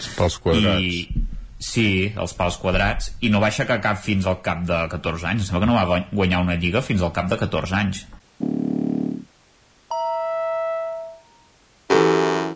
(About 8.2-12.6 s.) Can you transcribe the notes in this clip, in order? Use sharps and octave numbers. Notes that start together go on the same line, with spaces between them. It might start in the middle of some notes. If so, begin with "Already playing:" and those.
D1
E5 A#5
F#2 E3 E4 G4 A4